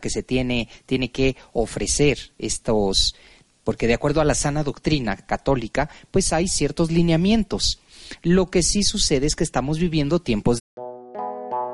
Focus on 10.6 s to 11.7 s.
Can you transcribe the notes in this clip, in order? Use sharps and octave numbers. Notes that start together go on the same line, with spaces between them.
B2
G#3 B3
B2